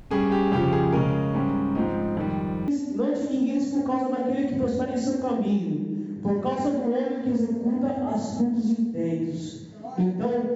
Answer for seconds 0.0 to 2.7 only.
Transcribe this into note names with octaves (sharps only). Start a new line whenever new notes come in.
G2 G3 C#4 G#4
G4
F2 C#3 F3 G4
G#4
C#3 G#3 C#4 A#4
G#2 G3 C#4
G#2 F3 C4 D#4
F2 D#3 G3